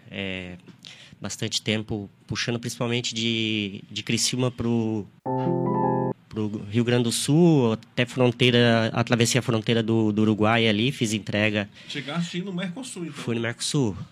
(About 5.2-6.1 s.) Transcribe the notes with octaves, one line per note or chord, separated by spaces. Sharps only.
C3 A5
F3
G#3 B5
A5
C3 G#5